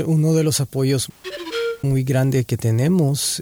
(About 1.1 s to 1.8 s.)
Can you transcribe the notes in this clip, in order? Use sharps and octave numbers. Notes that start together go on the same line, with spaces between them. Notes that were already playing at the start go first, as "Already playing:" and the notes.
F#4
D5
F4
E4
A#4